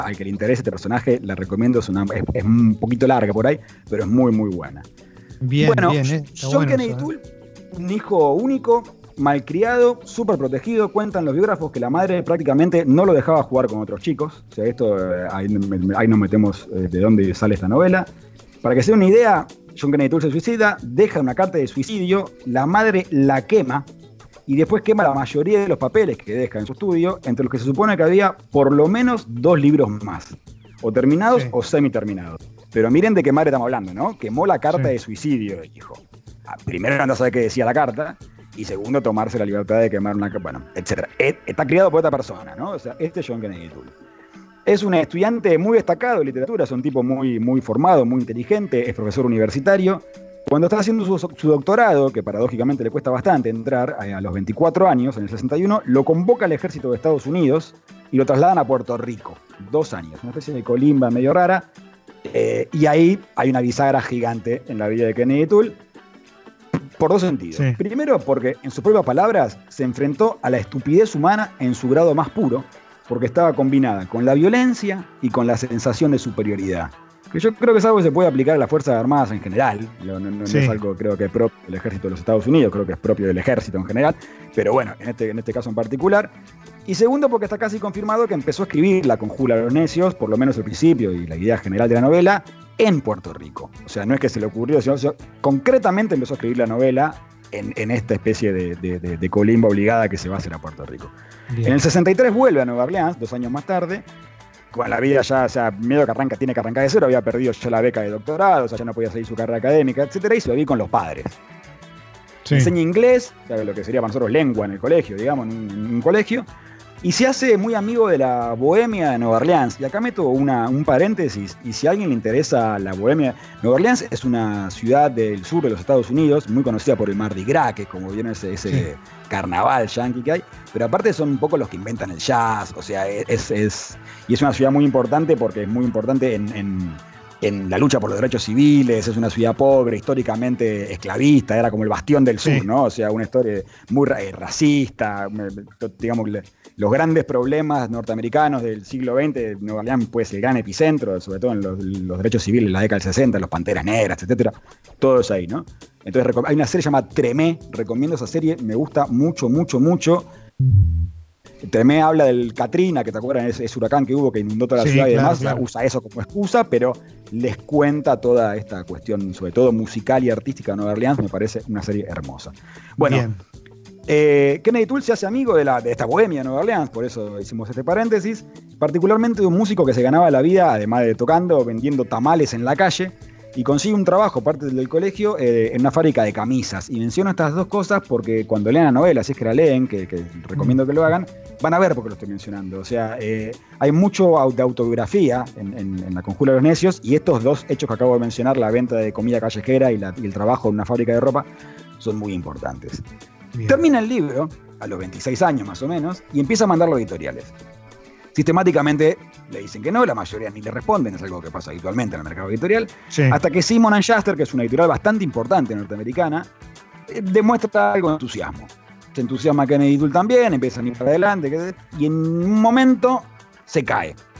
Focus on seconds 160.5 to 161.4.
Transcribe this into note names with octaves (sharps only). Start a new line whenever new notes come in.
C3
G2
E2